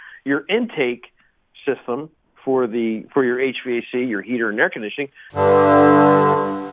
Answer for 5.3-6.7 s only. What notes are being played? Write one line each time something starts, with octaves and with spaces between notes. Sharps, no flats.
G2 D3